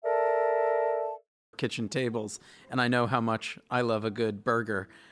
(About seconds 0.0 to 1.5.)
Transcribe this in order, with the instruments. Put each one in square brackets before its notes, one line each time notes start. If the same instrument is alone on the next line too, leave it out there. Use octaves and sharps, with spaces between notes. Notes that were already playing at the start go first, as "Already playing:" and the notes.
[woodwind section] A4 A#4 D5 E5 A5